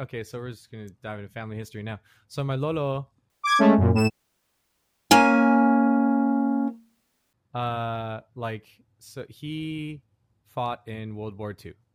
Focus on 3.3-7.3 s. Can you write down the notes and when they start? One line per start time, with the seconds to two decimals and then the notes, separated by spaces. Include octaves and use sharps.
3.43 D6 G#6
3.59 G#3 A3 C#4
3.78 F#2 A#2
3.94 A2 E7
5.11 A#3 C#4 G#5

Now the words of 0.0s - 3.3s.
Okay, so we're just gonna dive into family history now. So my lolo,